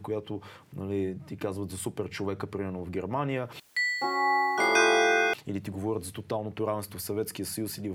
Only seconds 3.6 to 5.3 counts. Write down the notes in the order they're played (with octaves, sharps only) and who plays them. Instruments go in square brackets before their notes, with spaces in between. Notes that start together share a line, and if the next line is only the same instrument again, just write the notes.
[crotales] B6
[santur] C#4 F#4
[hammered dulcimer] A2 F3 A5 [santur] G3 F5 G5 [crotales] F#6 C7
[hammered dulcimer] F3 E5 C6 [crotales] F#6 G6 D#7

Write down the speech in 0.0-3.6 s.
която нали, ти казват за супер човека, примерно в Германия,